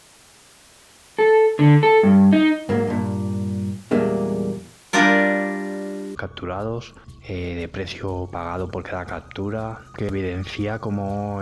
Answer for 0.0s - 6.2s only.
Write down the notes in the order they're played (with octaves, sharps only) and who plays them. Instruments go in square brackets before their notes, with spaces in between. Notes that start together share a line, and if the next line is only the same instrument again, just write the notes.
[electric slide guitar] A4
D3
A4
G2
D#4
[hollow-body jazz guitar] G#2 F#3 A#3
G2 A#2
E2 A#2 G3 G#3 A#3 D4
[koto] G3 D4 F4 A#4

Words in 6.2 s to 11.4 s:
capturados, eh, de precio pagado por cada captura, que evidencia cómo